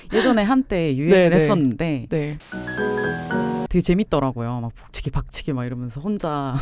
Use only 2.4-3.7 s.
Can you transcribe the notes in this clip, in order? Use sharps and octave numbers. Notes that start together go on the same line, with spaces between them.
B1 F#6
G#6
B2 G#3 B3 G6
G#6
E2 G6
C#3 F#3 A#3 F#6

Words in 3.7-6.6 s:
되게 재밌더라고요. 막 북치기 박치기 막 이러면서 혼자.